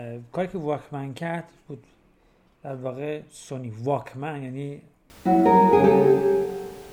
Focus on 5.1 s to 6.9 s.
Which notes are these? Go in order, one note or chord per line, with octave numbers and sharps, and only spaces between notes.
F#3 E4 F#4
G#4 A#4
F#3
C#3 G#4
G4 A4